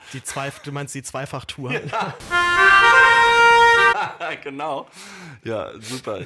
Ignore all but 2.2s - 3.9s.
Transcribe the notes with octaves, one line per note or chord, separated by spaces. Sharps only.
F4
G4
A#4
C5
A#4
G4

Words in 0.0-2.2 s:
die zwei, du meinst die Zweifachtour.